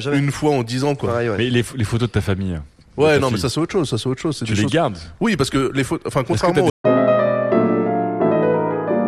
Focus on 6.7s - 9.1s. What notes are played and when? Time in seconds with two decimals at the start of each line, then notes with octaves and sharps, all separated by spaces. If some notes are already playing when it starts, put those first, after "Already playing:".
6.84 B2 G#3 C4 D#5
6.97 E5
7.08 D#5
7.19 D5
7.52 A#2 F#3 A3 D4 E5
7.86 F5
8.20 A2 E3 A3 D4 F#4 E5
8.31 D#5
8.43 B4
8.54 A#4
8.71 G#4
8.87 G3 A#3 D4 F4 G#4 D5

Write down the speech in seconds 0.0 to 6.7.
jamais. une fois en dix ans, quoi. Pareil, ouais. Mais les, les photos de ta famille, Ouais, non, mais ça c'est autre chose, ça c'est autre chose. C'est tu des les choses- gardes Oui, parce que les photos, enfin Est-ce que contrairement